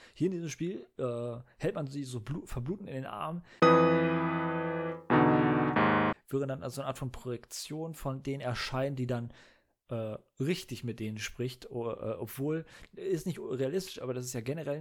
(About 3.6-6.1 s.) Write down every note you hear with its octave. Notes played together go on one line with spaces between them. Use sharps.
F2 E3 B4 D#6
E2 B2 D3 D#4
D#2 G#2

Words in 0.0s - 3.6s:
Hier in diesem Spiel äh, hält man sie so verbluten in den Arm,